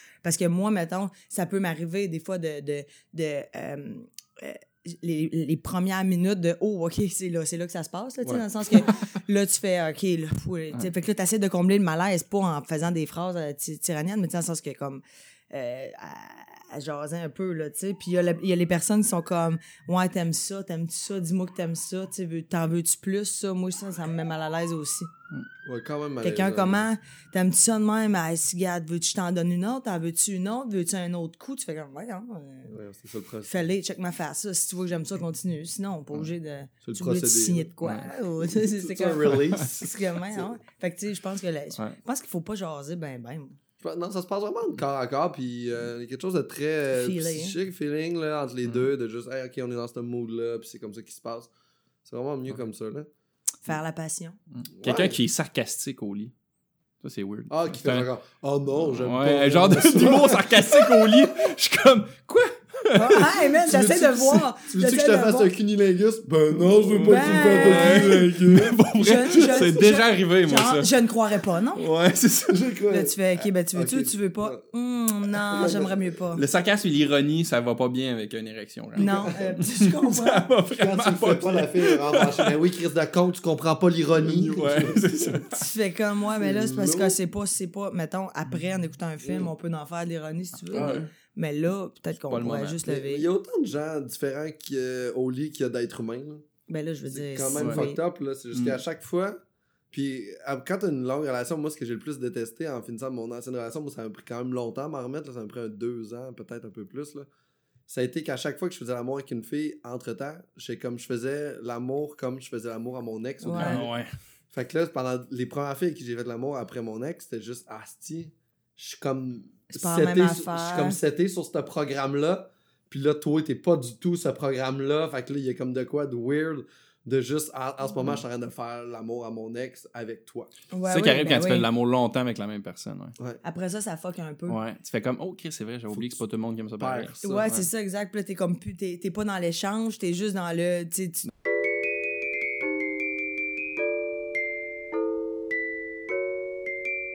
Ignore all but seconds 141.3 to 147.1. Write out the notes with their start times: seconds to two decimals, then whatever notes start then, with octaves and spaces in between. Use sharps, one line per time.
141.45 F4 G#4 B4 D5 B6
141.64 C#7
141.83 D#7
142.04 D#7
142.22 D7
142.33 C7
142.41 C#7
142.61 D#4 G4 C5 C#7
142.80 C7
143.00 D7
143.19 D7
143.38 D7
143.57 D#7
143.77 F4 A4 D5 D7
144.35 C7
144.92 E4 A4 C5
145.51 B6
146.09 F#4 A#4 C#5 C#7
146.66 C7
146.85 D7